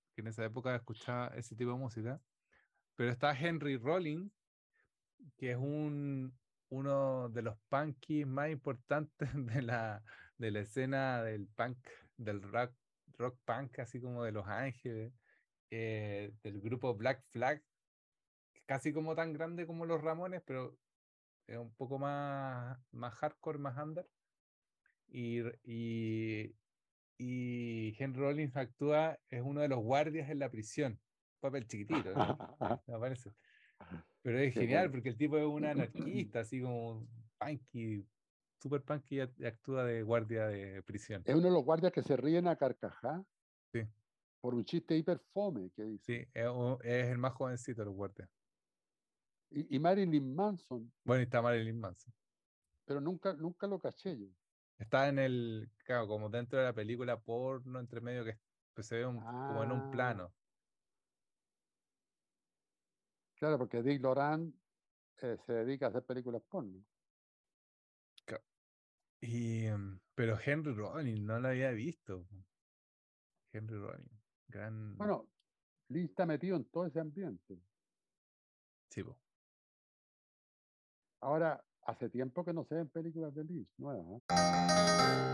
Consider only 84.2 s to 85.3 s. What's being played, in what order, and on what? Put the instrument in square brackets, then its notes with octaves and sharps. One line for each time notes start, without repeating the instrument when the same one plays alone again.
[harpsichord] F2
D#4
F2
D#4
G#3
D#4
C2 C4